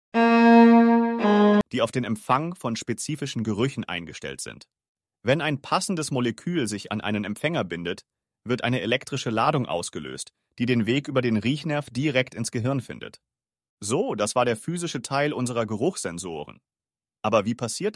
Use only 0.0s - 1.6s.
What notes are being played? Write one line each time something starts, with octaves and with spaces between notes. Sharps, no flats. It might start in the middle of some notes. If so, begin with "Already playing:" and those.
A#3
G#3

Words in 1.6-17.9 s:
die auf den Empfang von spezifischen Gerüchen eingestellt sind. Wenn ein passendes Molekül sich an einen Empfänger bindet, wird eine elektrische Ladung ausgelöst, die den Weg über den Riechnerv direkt ins Gehirn findet. So, das war der physische Teil unserer Geruchssensoren. Aber wie passiert